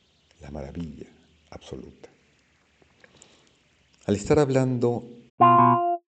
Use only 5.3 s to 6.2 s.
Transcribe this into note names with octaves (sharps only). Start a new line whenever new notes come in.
B2 F4
B2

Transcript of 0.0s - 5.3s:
la maravilla absoluta. Al estar hablando